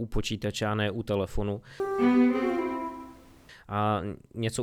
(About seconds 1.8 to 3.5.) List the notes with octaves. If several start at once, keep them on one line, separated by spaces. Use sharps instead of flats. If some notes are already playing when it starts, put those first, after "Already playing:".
Already playing: G4
B3
C4 G#4
F#4
F4
E4